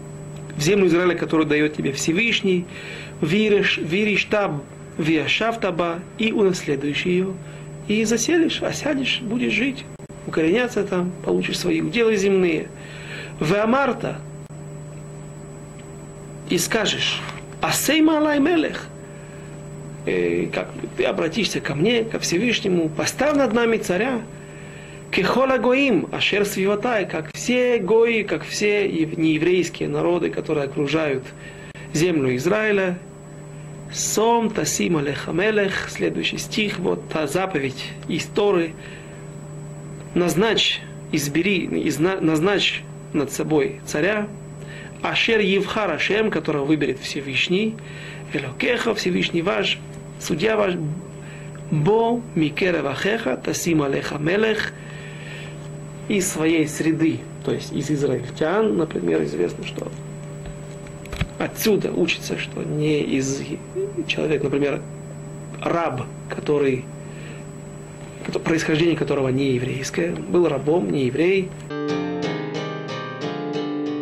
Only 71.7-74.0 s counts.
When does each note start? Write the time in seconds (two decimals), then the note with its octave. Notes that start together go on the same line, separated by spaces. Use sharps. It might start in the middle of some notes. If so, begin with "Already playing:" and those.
Already playing: D3 D4 G4
71.88 F2 C3 F3 C4
72.22 C3 D#3 G#3 B3 D#4
72.54 D#3 G3 C4 G4
72.88 B2 G3 C4 D#4 G4
73.21 D3 F3 G#3 B3 F4
73.53 D3 G3 B3
73.86 B2 B3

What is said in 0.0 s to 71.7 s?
в землю Израиля, которую дает тебе Всевышний, веришь, веришь там, виашав таба, и унаследуешь ее, и заселишь, осядешь, будешь жить, укореняться там, получишь свои уделы земные– в Амарта и скажешь, Асей Малай Мелех, э, как ты обратишься ко мне, ко Всевышнему, поставь над нами царя, Кехола Гоим, Ашер Свиватай, как все гои, как все нееврейские народы, которые окружают землю Израиля. Сом Тасим Алехамелех, следующий стих, вот та заповедь из Торы. Назначь, избери, назначь над собой царя, Ашер Евхар Ашем, которого выберет Всевышний, Элокеха, Всевышний ваш, судья ваш, Бо Микера Вахеха, Тасим Алеха Мелех, из своей среды, то есть из израильтян, например, известно, что отсюда учится, что не из человека, например, раб, который происхождение которого не еврейское, был рабом, не еврей,